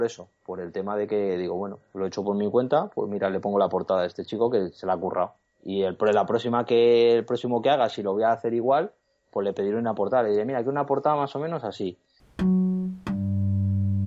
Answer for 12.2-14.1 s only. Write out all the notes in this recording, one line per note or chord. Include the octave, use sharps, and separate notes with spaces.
F#3
G2